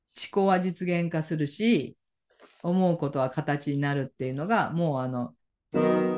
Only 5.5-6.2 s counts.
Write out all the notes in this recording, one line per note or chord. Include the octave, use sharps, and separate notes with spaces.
D#3 F#3 B3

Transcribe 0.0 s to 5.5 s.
考は実現化するし、思うことは形になるっていうのが、もうあの、